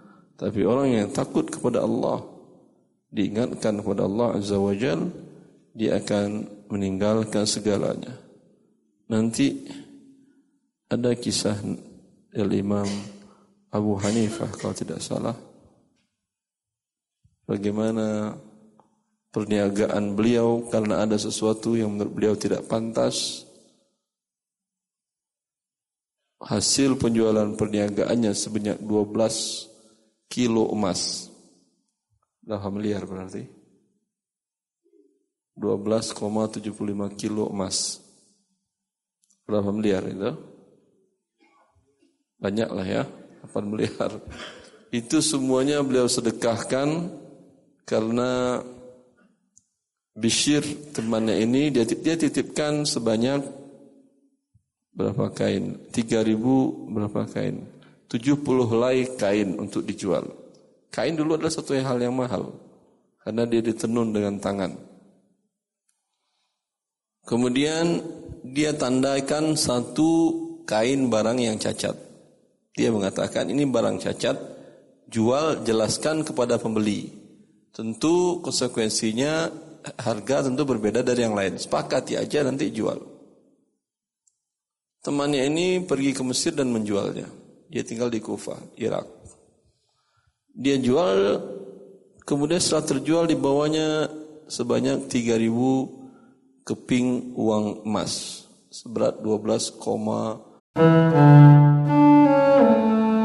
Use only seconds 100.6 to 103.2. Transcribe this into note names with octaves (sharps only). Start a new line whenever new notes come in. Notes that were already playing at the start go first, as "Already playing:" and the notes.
E3
D3
D4
C#4
A3